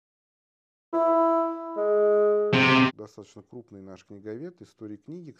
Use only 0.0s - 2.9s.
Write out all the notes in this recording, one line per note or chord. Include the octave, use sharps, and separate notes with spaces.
E4
G#3
C3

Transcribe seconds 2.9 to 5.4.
достаточно крупный наш книговед, истории книги. К